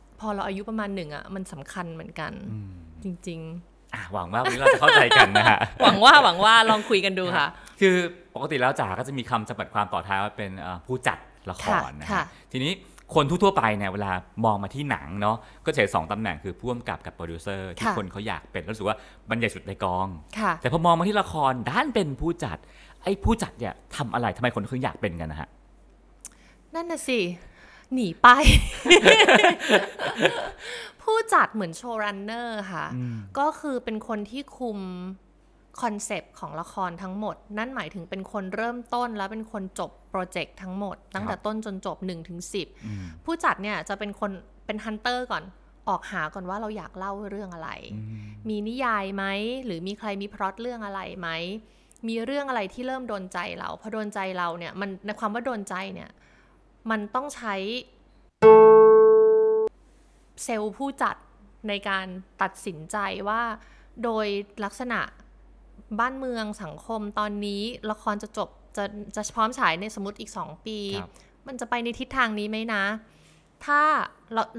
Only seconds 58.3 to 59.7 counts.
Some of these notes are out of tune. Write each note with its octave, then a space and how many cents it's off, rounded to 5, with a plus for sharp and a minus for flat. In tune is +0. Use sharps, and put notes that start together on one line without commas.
A3 -5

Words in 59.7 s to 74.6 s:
เซลล์ผู้จัดในการตัดสินใจว่าโดยลักษณะบ้านเมืองสังคมตอนนี้ละครจะจบจะ จะพร้อมฉายในสมมติอีก 2 ปีครับ มันจะไปในทิศทางนี้ไหมนะถ้าเรา